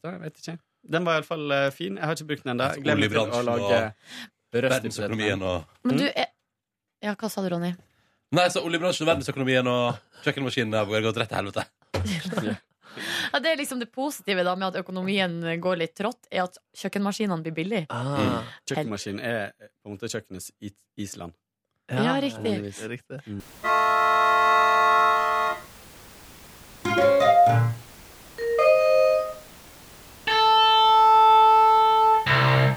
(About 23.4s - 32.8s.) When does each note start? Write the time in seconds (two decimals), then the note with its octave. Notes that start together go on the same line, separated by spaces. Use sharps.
23.64 A3 F4 D#5 E5
26.85 F4
26.98 C4 C#4
27.20 D#5 F5
27.46 A#2 D3
28.38 A#4
28.59 C5 D#5
30.28 A4
32.27 C2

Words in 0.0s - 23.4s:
da, jeg vet ikke. Den var iallfall uh, fin. Jeg har ikke brukt den ennå. Å oljebransjen lage og verdensøkonomien og Men du er Ja, hva sa du, Ronny? Nei, så oljebransjen, verdensøkonomien og kjøkkenmaskinen har gått rett til helvete. Ja, det er liksom det positive da med at økonomien går litt trått, er at kjøkkenmaskinene blir billige. Mm. Kjøkkenmaskin er på en måte kjøkkenets Island. Ja, riktig. riktig. Mm.